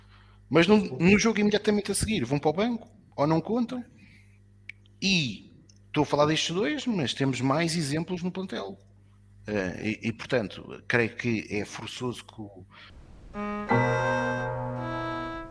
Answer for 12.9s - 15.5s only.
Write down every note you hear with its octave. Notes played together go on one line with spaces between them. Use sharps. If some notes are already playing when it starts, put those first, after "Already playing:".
G#3
B2 A#4 C5 B6
E4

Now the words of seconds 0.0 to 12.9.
Mas no, no jogo imediatamente a seguir vão para o banco ou não contam. E estou a falar destes dois, mas temos mais exemplos no plantel. Uh, e, e, portanto, creio que é forçoso que o,